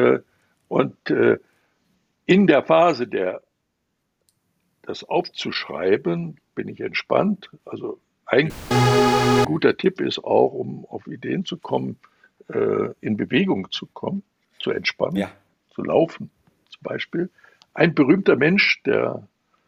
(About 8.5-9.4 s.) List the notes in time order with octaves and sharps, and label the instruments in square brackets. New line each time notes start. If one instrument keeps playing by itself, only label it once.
[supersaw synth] B2 G#4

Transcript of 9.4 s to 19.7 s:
guter Tipp ist auch, um auf Ideen zu kommen, äh, in Bewegung zu kommen, zu entspannen, ja. zu laufen zum Beispiel. Ein berühmter Mensch, der